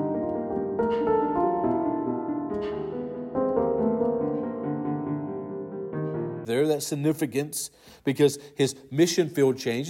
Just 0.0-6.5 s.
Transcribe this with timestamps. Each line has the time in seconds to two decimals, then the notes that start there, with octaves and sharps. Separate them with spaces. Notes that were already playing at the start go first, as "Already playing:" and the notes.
Already playing: G2 D3 D#4 G4
0.14 A#3
0.21 F4
0.35 A#3
0.50 G4
0.57 G2
0.79 A3 A#4
1.00 D4
1.07 A4
1.22 D4
1.35 F4
1.43 F#3
1.64 B2 E4
1.85 D4
2.06 B2
2.28 D4
2.50 G#3
2.72 D#2
2.92 B3
3.14 B3
3.35 G#3 C4
3.56 D#2 A#3
3.78 A3 B3
4.00 A#3 B3
4.21 D3
4.43 A#3
4.63 D3
4.85 D3
5.07 D3
5.28 G3
5.49 G3
5.72 G3
5.93 D#3
6.14 A#1